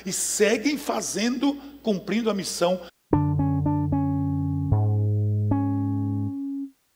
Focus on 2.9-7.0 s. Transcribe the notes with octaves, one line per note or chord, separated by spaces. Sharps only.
F#2 D3 D4
C#4
D4
C#4
G#2
C#4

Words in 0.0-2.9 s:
e seguem fazendo cumprindo a missão,